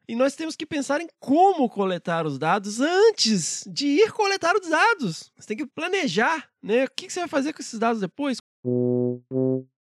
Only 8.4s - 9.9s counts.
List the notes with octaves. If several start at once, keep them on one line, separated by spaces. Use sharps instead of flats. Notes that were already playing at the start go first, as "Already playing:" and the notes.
B2
C3